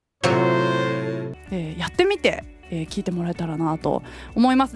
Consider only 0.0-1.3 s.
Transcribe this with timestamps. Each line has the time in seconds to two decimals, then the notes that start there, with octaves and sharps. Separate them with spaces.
0.24 A2 C3 F#3 F4 F#4 C5